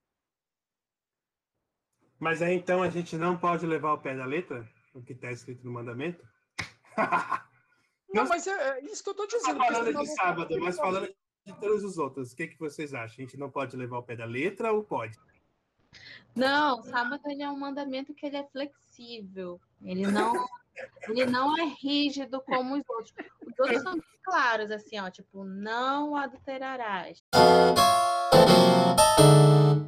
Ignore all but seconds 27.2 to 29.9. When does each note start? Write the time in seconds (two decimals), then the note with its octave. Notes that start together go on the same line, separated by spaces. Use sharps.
27.33 F2 B2 B3 F5
27.76 F4 C#5 E5
28.32 E2 A2 E3 F3 C4 C5
28.47 C3 F3 F#3 A#3 C4
28.98 D#5 E5 A5 A#5
29.17 G#2 D3 D#4 E5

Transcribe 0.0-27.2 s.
Mas aí então a gente não pode levar o pé da letra, o que está escrito no mandamento? não, mas é, é, isso que eu estou dizendo. Não falando de sábado, mas falando de todos os outros, o que, que vocês acham? A gente não pode levar o pé da letra ou pode? Não, sábado ele é um mandamento que ele é flexível. Ele não, ele não é rígido como os outros. Os outros são claros, assim, ó, tipo, não adulterarás.